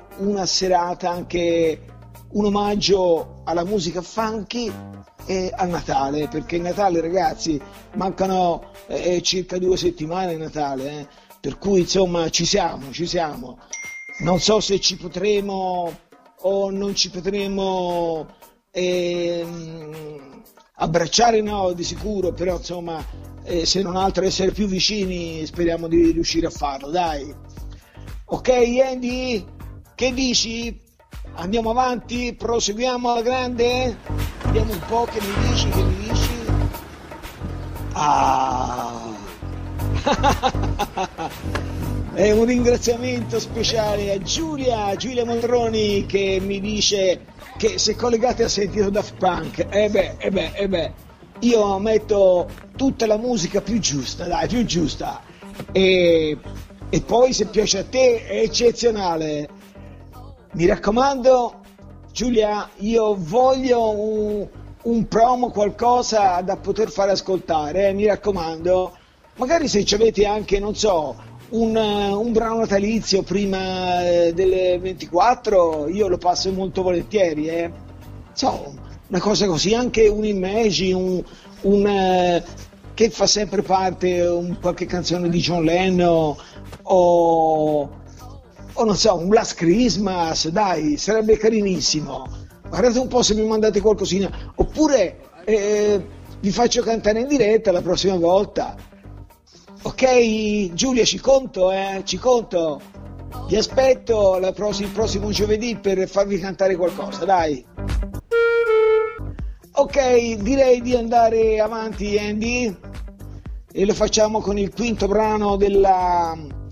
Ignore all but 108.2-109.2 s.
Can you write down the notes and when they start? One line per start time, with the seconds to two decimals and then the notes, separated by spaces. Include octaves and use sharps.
108.31 A#4
108.66 A4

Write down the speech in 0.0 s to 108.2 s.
una serata anche un omaggio alla musica funky e al Natale, perché Natale ragazzi mancano eh, circa due settimane a Natale, eh, per cui insomma ci siamo, ci siamo. Non so se ci potremo o non ci potremo ehm, abbracciare no di sicuro, però insomma eh, se non altro essere più vicini speriamo di riuscire a farlo, dai. Ok Andy, che dici? Andiamo avanti, proseguiamo alla grande? Vediamo un po' che mi dici, che mi dici? Ah! È un ringraziamento speciale a Giulia, Giulia Mondroni che mi dice che se collegate ha sentito Daft Punk, e beh, e beh, e beh, io metto tutta la musica più giusta, dai, più giusta. E, e poi se piace a te è eccezionale. Mi raccomando, Giulia, io voglio un, un promo, qualcosa da poter fare ascoltare, eh, mi raccomando. Magari se ci avete anche, non so, un, eh, un brano natalizio prima eh, delle 24, io lo passo molto volentieri. Eh. So, una cosa così, anche un Imagine, un, un, eh, che fa sempre parte, un, qualche canzone di John Lennon o, o non so, un Last Christmas, dai, sarebbe carinissimo. Guardate un po' se mi mandate qualcosina, oppure eh, vi faccio cantare in diretta la prossima volta. Ok, Giulia, ci conto, eh, ci conto. Vi aspetto la pross- il prossimo giovedì per farvi cantare qualcosa, dai.